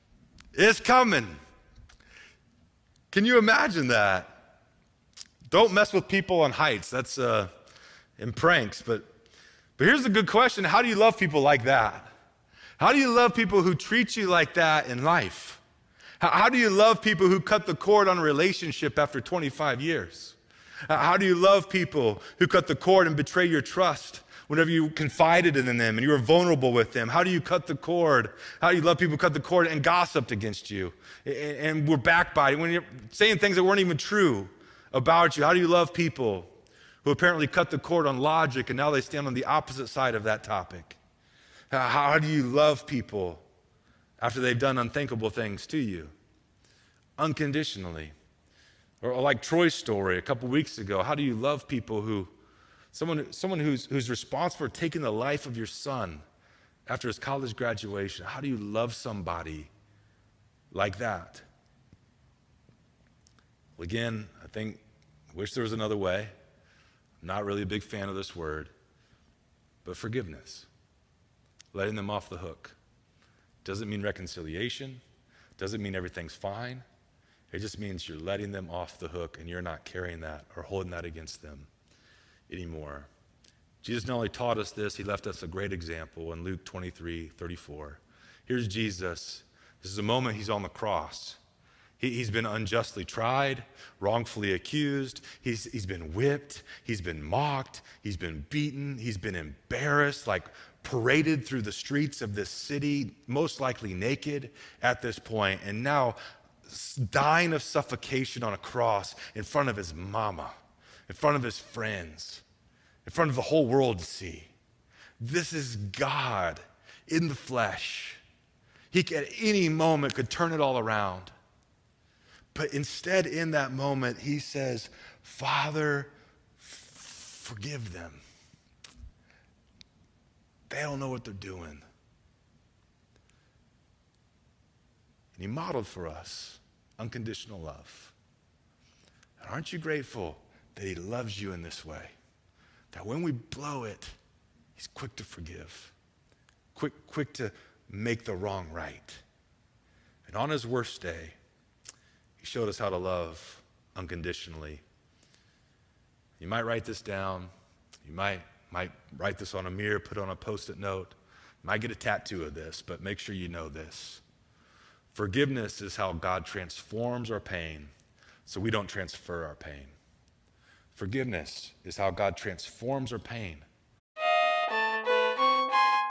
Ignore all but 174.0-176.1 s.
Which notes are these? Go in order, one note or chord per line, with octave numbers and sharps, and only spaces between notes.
D#5 F5
A3 A5
A3 B4
C4 C#6
G#5 C6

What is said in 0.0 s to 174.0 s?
it's coming. Can you imagine that? Don't mess with people on heights. That's uh, in pranks. But, but here's a good question How do you love people like that? How do you love people who treat you like that in life? How, how do you love people who cut the cord on a relationship after 25 years? How do you love people who cut the cord and betray your trust whenever you confided in them and you were vulnerable with them? How do you cut the cord? How do you love people cut the cord and gossiped against you and were backbiting when you're saying things that weren't even true about you? How do you love people who apparently cut the cord on logic and now they stand on the opposite side of that topic? How do you love people after they've done unthinkable things to you? Unconditionally. Or like Troy's story a couple weeks ago, how do you love people who, someone, someone who's, who's responsible for taking the life of your son after his college graduation? How do you love somebody like that? Well, again, I think, I wish there was another way. I'm not really a big fan of this word, but forgiveness letting them off the hook. Doesn't mean reconciliation, doesn't mean everything's fine. It just means you're letting them off the hook and you're not carrying that or holding that against them anymore. Jesus not only taught us this, he left us a great example in Luke 23 34. Here's Jesus. This is a moment he's on the cross. He, has been unjustly tried, wrongfully accused. He's, he's been whipped. He's been mocked. He's been beaten. He's been embarrassed, like paraded through the streets of this city, most likely naked at this point, and now dying of suffocation on a cross in front of his mama, in front of his friends, in front of the whole world to see. This is God in the flesh. He at any moment could turn it all around. But instead, in that moment, he says, Father, forgive them. They don't know what they're doing. And he modeled for us unconditional love. And aren't you grateful that he loves you in this way? That when we blow it, he's quick to forgive, quick, quick to make the wrong right. And on his worst day, he showed us how to love unconditionally. You might write this down. You might might write this on a mirror, put on a post it note. You Might get a tattoo of this, but make sure you know this. Forgiveness is how God transforms our pain so we don't transfer our pain. Forgiveness is how God transforms our pain